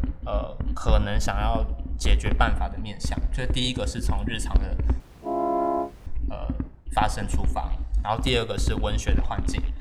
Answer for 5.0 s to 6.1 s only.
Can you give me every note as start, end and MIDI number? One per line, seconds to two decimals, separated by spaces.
5.24 5.83 56
5.24 5.83 61
5.24 5.83 64
5.24 5.83 65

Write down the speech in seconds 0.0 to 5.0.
呃可能想要解决办法的面向，就是第一个是从日常的